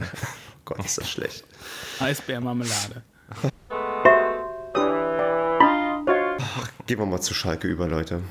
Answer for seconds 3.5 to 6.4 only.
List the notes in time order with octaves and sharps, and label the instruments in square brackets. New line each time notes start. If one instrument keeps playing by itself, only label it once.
[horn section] G#3 A3 B3
[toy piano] F#4 G4 E5 [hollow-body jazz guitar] C5
[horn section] E3 [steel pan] D4 G4 D#6 [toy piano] C#5
[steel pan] D5 [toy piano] G5
[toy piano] D4 E4 [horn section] F4 D#5 [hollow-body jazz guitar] B5
[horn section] F4 [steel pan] F#4 C#5 [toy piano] C5 D#5